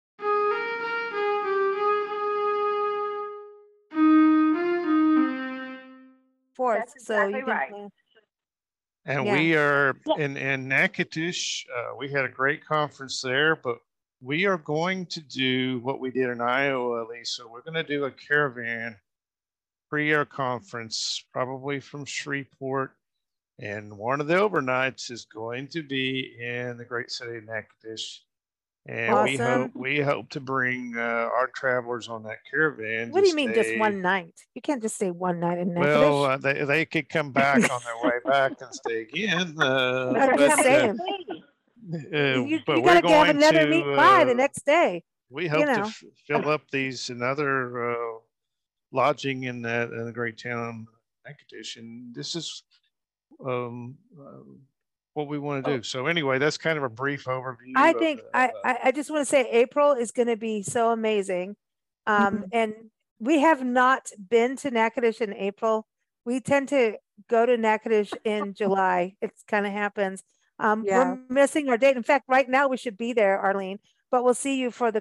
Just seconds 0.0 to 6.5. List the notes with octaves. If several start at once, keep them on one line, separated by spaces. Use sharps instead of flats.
G#4
A#4
A#4
G#4
G4
G#4
G#4
D#4
F4
D#4
C4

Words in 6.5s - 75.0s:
That's so you can right. And Yeah. we are in in Natchitoches. Uh, we had a great conference there, but we are going to do what we did in Iowa, Lisa. We're going to do a caravan pre-air conference, probably from Shreveport. And one of the overnights is going to be in the great city of Natchitoches. And we hope we hope to bring uh, our travelers on that caravan. What do you mean just one night? You can't just stay one night in Well, uh, they they could come back on their way back and stay again. Uh, I'm but, just uh, saying. uh, you but you we're going another to, meat pie the uh, next day. We hope to know. f- fill up these another uh, lodging in that in the great town Natchitoches. And this is um, uh, what we want to do. So anyway, that's kind of a brief overview. I think the- I, of- I I just want to say April is going to be so amazing. Um, and we have not been to Natchitoches in April. We tend to go to Natchitoches in July. It kind of happens. Um, Yeah. we're missing our date. In fact, right now we should be there, Arlene, but we'll see you for the